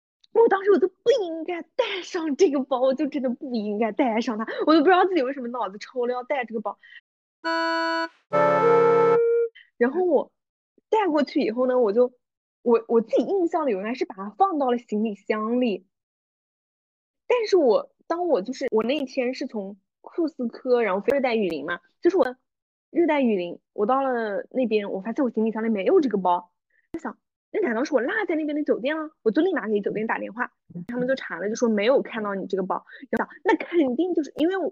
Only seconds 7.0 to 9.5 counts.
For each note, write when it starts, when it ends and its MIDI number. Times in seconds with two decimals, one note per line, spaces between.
7.45 8.05 64
7.45 8.05 90
8.33 9.15 49
8.33 9.15 53
8.33 9.15 69
8.33 8.57 74
8.62 9.44 70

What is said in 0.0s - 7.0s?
我当时我都不应该带上这个包，我就真的不应该带上它，我都不知道自己为什么脑子抽了要带这个包。